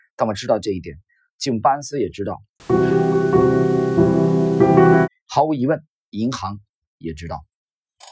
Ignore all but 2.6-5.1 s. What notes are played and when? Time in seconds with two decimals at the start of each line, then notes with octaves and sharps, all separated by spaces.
2.69 C3 E3 G3 F#4
2.91 G4
3.12 F#4
3.33 C3 E3 G3 F#4
3.97 C3 E3 G3
4.60 C3 E3 G3 G4
4.77 F#4
4.92 E4